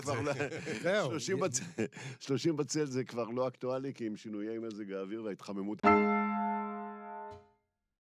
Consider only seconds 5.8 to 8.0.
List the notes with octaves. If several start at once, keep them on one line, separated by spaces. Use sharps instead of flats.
G#3 F5 A5 E6 C7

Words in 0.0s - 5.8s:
כבר... לא- זהו. 30 בצל- 30 בצל זה כבר לא אקטואלי, כי עם שינויי מזג האוויר וההתחממות